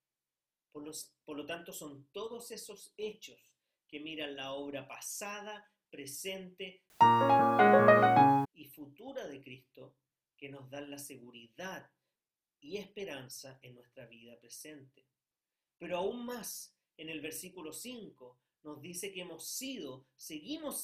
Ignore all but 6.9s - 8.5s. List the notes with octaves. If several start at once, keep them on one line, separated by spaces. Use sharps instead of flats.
A#2 A#5
C#4
G#5
A#2
G#3 F#5
C#5
A#2
D#5
C#4
F#5
C#3 G#5